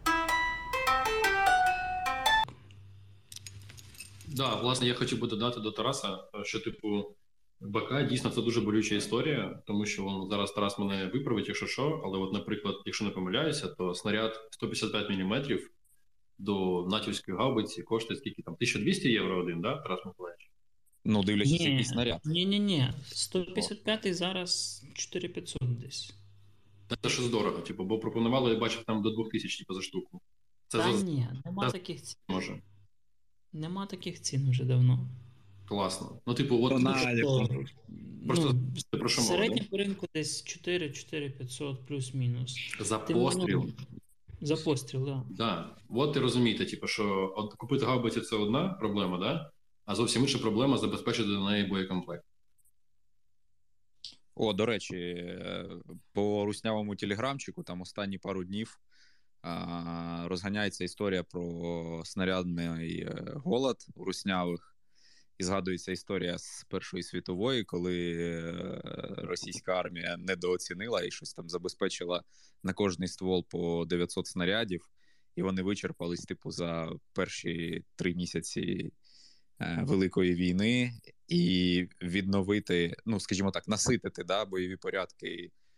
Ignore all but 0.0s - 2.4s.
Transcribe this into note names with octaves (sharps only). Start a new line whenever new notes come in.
E4
B5
C5
C4
A4
G4
F#5
F#4
C4
A5